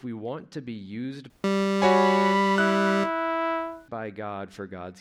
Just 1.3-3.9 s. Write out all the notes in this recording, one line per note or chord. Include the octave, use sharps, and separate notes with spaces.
G3
F#4 C#5 G#5 B5
E4 F#6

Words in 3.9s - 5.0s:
by God for God's